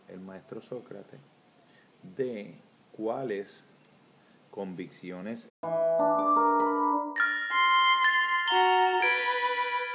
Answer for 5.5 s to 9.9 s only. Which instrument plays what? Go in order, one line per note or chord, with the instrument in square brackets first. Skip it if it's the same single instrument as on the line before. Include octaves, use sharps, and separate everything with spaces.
[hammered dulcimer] E3
D4
D6
A#4
B5
[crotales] F6 A6 A#6
[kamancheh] C6
[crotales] A6
[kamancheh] F#4 A#5 [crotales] G7
[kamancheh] B4 [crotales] G#6 D7